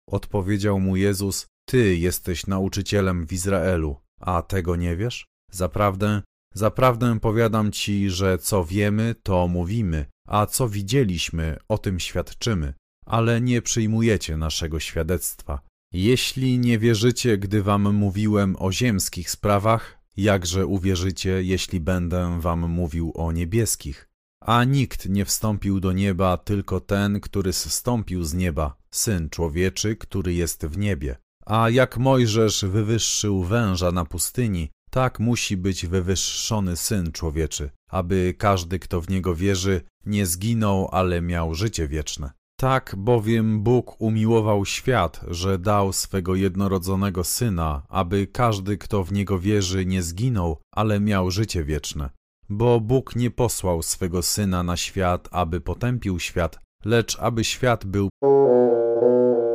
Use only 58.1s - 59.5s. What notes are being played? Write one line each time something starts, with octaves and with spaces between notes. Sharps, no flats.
C#3
B2
A#2
A#2
B2
A#2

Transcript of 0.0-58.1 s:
Odpowiedział mu Jezus, Ty jesteś nauczycielem w Izraelu, a tego nie wiesz? Zaprawdę, zaprawdę powiadam ci, że co wiemy, to mówimy, a co widzieliśmy, o tym świadczymy, ale nie przyjmujecie naszego świadectwa. Jeśli nie wierzycie, gdy wam mówiłem o ziemskich sprawach, jakże uwierzycie, jeśli będę wam mówił o niebieskich? A nikt nie wstąpił do nieba, tylko ten, który zstąpił z nieba, Syn Człowieczy, który jest w niebie. A jak Mojżesz wywyższył węża na pustyni, tak musi być wywyższony Syn Człowieczy, aby każdy, kto w Niego wierzy, nie zginął, ale miał życie wieczne. Tak bowiem Bóg umiłował świat, że dał swego jednorodzonego Syna, aby każdy, kto w Niego wierzy, nie zginął, ale miał życie wieczne. Bo Bóg nie posłał swego Syna na świat, aby potępił świat, lecz aby świat był